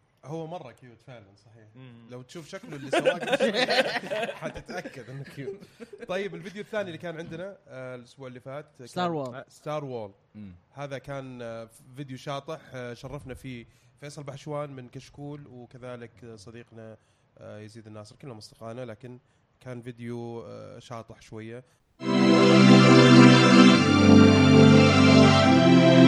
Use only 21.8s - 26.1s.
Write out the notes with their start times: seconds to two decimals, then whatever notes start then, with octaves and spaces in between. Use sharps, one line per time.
21.98 C3 G3 B3 E4 C6 E6
22.26 D6 F6
22.54 F6 A6
22.82 E6 G6
23.25 D6 F6
23.67 G2 D3 A3 C4
24.52 C6 E6
24.94 E5 G5
25.36 C3 F3 C4 E4 E5 G5
25.65 C5 E5